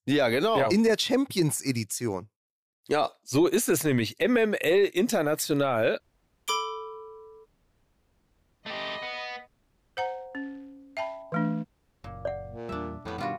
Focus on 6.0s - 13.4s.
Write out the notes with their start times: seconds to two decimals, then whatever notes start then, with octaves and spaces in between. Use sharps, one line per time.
6.48 A4 B5 D6 D7 G7
8.66 A3 G4 D#5 B5
9.03 B3
9.97 C5 F#5 A#5
10.35 C#4
10.97 E5 G5 A5 B5
11.32 E3 A3 D4
12.04 F#1 A#2
12.25 D5 F#5
12.47 A#2
12.69 E2 G3 D4 E5
13.05 F2 A2 G3 B3
13.18 G2 B2 D#3 G3 F4 F#4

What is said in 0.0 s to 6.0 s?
Ja, genau. In der Champions-Edition. Ja, so ist es nämlich. MML international.